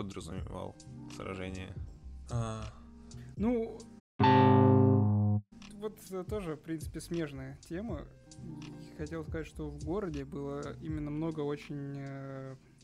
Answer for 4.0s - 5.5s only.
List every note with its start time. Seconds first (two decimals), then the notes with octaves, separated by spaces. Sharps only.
4.20 G#2 C3 A5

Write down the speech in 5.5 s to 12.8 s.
вот тоже, в принципе, смежная тема. Хотел сказать, что в городе было именно много очень э,